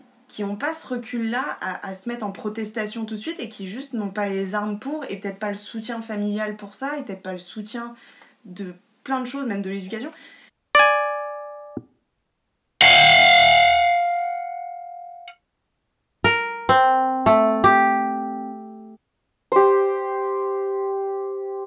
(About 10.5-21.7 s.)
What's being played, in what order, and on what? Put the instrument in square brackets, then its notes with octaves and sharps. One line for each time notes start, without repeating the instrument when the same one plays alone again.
[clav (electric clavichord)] D5 G#5
[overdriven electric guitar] F5 F#5
[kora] A#4
C4
A3
G4
[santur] G4 C5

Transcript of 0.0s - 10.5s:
qui ont pas ce recul-là à, à se mettre en protestation tout de suite et qui juste n'ont pas les armes pour et peut-être pas le soutien familial pour ça et peut-être pas le soutien de plein de choses, même de l'éducation,